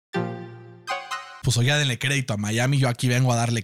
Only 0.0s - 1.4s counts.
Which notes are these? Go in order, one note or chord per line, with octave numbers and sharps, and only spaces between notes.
A#2 F3 G4 A6
C#5 F#5 G5 C6 D#6 G6
C6 D#6 E6 F#6 A#6